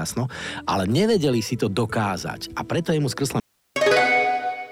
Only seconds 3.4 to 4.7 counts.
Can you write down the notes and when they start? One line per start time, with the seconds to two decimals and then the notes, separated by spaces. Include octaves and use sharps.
3.76 C#5
3.81 D#5
3.86 G#4
3.91 B4
3.96 F#5